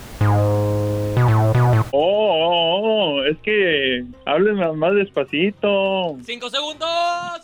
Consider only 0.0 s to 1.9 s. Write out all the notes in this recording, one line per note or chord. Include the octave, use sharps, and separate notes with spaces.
G#2
B2
A2
B2
A2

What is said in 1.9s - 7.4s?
oh, oh, es que hablen más- más despacito. ¡Cinco segundos!